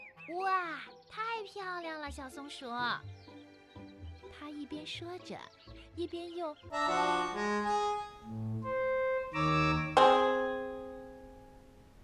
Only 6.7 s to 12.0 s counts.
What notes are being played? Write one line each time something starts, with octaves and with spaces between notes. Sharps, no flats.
D4 E5 A#5
F3 D4 F#4
G#3
G#4 G#5
A2
C5
D#2 D#3 C#5 A#5 D6 E6
C4 G#4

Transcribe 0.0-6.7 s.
：“哇，太漂亮了！”小松鼠，它一边说着，一边用